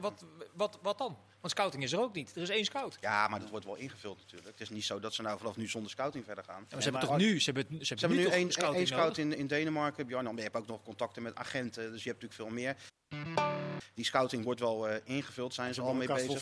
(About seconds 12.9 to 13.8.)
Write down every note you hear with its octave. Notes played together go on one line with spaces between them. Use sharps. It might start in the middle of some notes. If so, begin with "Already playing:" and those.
D3
E3
D3 F#3 D4